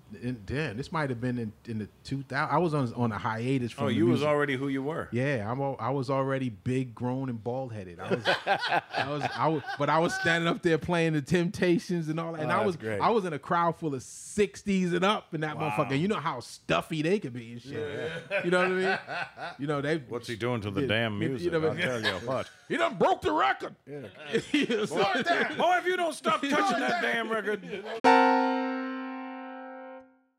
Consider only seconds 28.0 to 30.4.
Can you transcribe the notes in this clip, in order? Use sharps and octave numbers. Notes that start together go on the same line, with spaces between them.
C4 A#4 F#5 A5